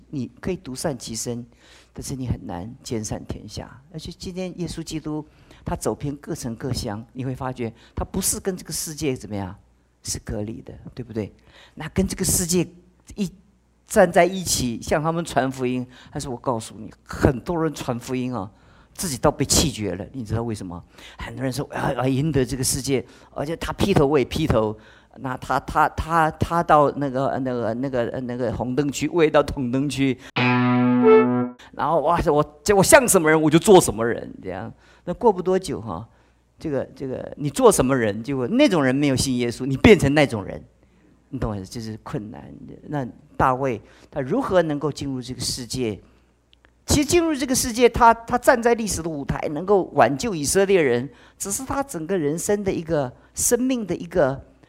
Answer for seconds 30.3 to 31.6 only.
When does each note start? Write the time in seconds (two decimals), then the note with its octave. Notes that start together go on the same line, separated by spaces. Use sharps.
30.38 B2
31.03 A4